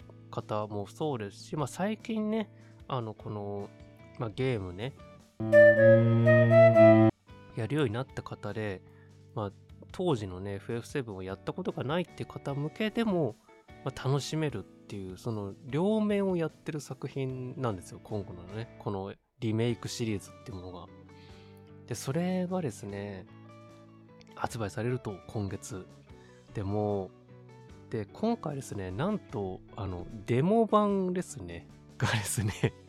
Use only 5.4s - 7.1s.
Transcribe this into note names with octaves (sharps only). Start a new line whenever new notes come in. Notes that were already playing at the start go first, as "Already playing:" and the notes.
Already playing: A2
D5
A#2 C#5
D#5
E5
A2 E5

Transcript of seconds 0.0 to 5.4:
方もそうですし、まあ最近ね、あのこのまあ、ゲームね、